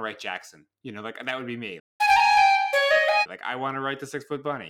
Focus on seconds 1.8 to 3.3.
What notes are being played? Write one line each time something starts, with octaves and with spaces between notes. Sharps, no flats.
G#5
G5
A#5
G#5
G5
C#5
D#5
G#5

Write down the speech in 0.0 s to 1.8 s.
write Jaxxon. You know, like that would be me.